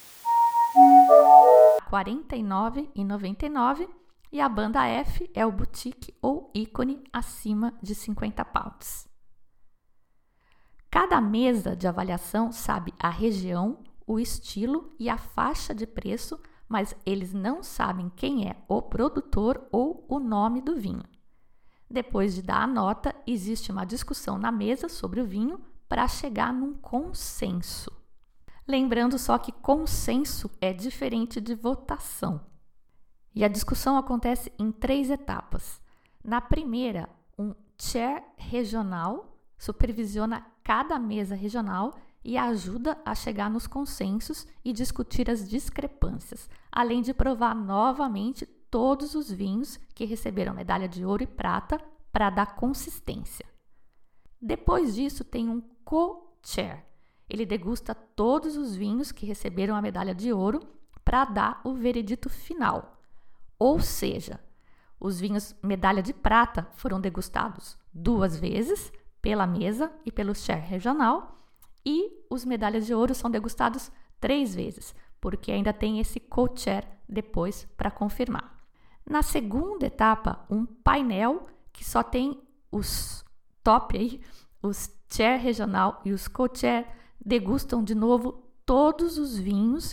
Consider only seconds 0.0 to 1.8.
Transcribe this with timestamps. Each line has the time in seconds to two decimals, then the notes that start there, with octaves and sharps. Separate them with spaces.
0.25 A#5
0.76 C#4 F#5
1.09 A4 D5 E5 D6
1.21 F#5 A5
1.43 A4 B4 D#5